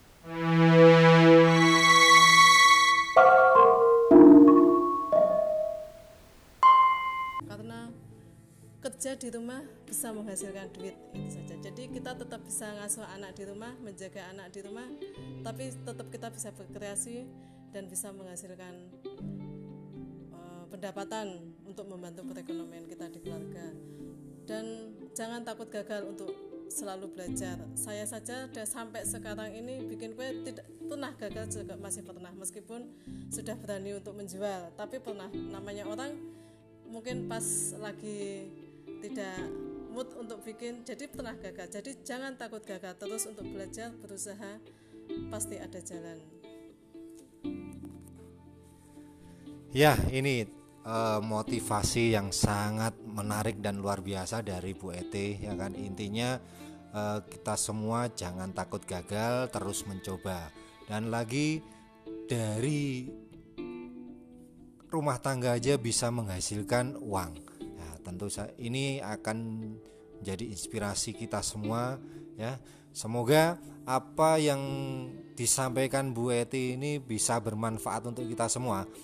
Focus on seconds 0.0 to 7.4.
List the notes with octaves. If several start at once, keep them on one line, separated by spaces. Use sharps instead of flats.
E3
C#6 B6
C5 E5 F#5 C#6 D6 F6
A#4 C6
D4 D#4 F4 A#4 E5
C#6
D#5 E5
C6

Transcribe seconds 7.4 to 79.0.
Karena kerja di rumah bisa menghasilkan duit itu saja. Jadi kita tetap bisa ngasuh anak di rumah menjaga anak di rumah tapi tetap kita bisa berkreasi dan bisa menghasilkan uh, pendapatan untuk membantu perekonomian kita di keluarga. Dan jangan takut gagal untuk selalu belajar. Saya saja sudah sampai sekarang ini bikin kue tidak pernah gagal juga masih pernah meskipun sudah berani untuk menjual. Tapi pernah namanya orang mungkin pas lagi tidak mood untuk bikin jadi pernah gagal. Jadi jangan takut gagal terus untuk belajar berusaha pasti ada jalan. Ya ini uh, motivasi yang sangat menarik dan luar biasa dari Bu Ete ya kan intinya uh, kita semua jangan takut gagal terus mencoba dan lagi dari rumah tangga aja bisa menghasilkan uang tentu ini akan jadi inspirasi kita semua ya. Semoga apa yang disampaikan Bu Eti ini bisa bermanfaat untuk kita semua